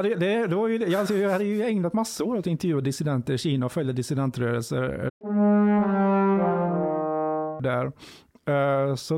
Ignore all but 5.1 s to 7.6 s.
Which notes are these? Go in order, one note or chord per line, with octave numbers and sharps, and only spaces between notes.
G#3
G3
F3
D#3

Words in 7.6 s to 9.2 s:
där där. Eh, så